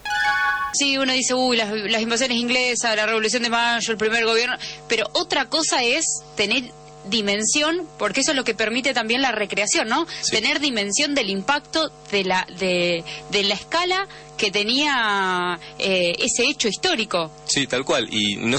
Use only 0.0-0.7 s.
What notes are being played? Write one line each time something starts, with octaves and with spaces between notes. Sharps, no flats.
G#5 C#6 F#6 G#6 A6